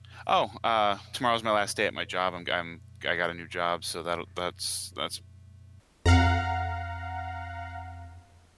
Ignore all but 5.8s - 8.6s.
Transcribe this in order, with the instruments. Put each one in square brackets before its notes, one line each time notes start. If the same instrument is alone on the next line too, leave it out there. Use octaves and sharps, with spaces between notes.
[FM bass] F2 [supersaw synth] F5 F#5 A#5